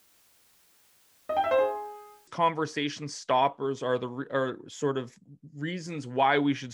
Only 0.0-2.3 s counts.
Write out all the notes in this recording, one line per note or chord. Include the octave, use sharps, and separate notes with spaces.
D#5
G5
E5
C5
G#4